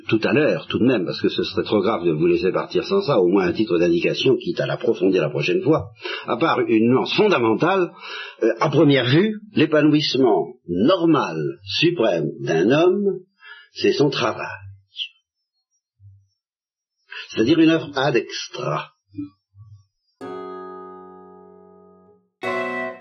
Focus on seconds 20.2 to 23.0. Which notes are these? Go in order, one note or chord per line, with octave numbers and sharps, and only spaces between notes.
F#2 G#4
B2 F#3 F#4 C5 E5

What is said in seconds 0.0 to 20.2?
tout à l'heure, tout de même, parce que ce serait trop grave de vous laisser partir sans ça, au moins un titre d'indication, quitte à l'approfondir la prochaine fois, à part une nuance fondamentale, euh, à première vue, l'épanouissement normal, suprême d'un homme, c'est son travail. C'est-à-dire une œuvre ad extra.